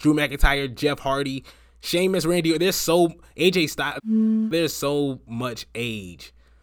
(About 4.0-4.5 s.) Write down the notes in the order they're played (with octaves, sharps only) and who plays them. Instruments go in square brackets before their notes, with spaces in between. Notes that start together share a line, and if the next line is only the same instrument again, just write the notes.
[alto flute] A3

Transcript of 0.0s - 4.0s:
Drew McIntyre, Jeff Hardy, Sheamus, Randy. There's so AJ Styles.